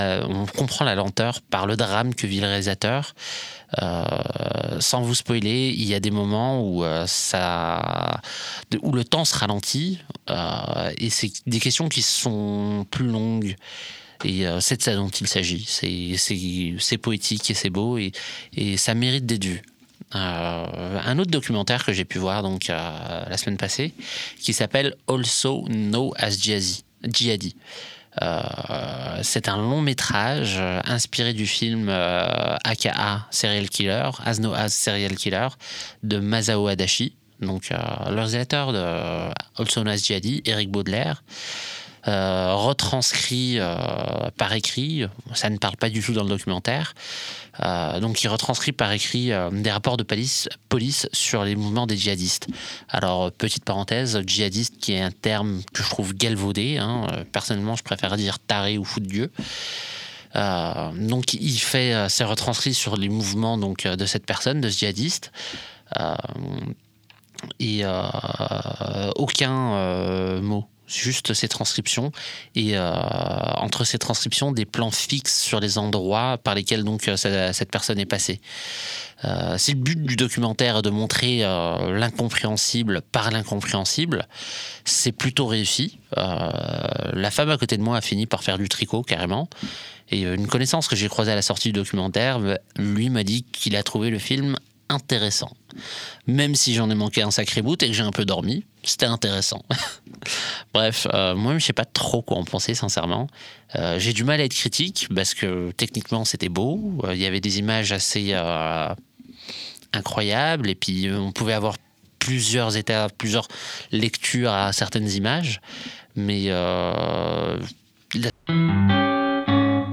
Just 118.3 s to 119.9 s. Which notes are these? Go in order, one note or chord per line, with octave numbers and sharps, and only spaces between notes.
E3
G2
C#4 G4
G#2 C#4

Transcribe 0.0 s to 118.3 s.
on comprend la lenteur par le drame que vit le réalisateur. Euh, sans vous spoiler, il y a des moments où ça, où le temps se ralentit et c'est des questions qui sont plus longues. Et c'est de ça dont il s'agit. C'est- poétique et c'est beau et, ça mérite d'être vu. Un autre documentaire que j'ai pu voir donc la semaine passée, qui s'appelle Also Know as Jihadi. Jihadi. Euh, c'est un long métrage euh, inspiré du film euh, AKA Serial Killer, As No As Serial Killer de Masao Adachi, donc euh, le réalisateur de euh, Also as Jihadi, Eric Baudelaire. Euh, retranscrit euh, par écrit, ça ne parle pas du tout dans le documentaire, euh, donc il retranscrit par écrit des rapports de police, sur les mouvements des djihadistes. Alors, petite parenthèse, djihadiste qui est un terme que je trouve galvaudé, hein, personnellement je préfère dire taré ou fou de Dieu. Donc il fait ses retranscrits sur les mouvements donc, de cette personne, de ce djihadiste. Et aucun mot, juste ces transcriptions et euh, entre ces transcriptions des plans fixes sur les endroits par lesquels donc euh, cette, personne est passée. Euh, c'est le but du documentaire de montrer l'incompréhensible par l'incompréhensible. C'est plutôt réussi. La femme à côté de moi a fini par faire du tricot carrément. Et une connaissance que j'ai croisée à la sortie du documentaire, lui m'a dit qu'il a trouvé le film intéressant. Même si j'en ai manqué un sacré bout et que j'ai un peu dormi, c'était intéressant. Bref, euh, moi, je sais pas trop quoi en penser, sincèrement. Euh, j'ai du mal à être critique parce que techniquement, c'était beau. Euh, Il y avait des images assez incroyables et puis on pouvait avoir plusieurs étapes, plusieurs lectures à certaines images. Mais la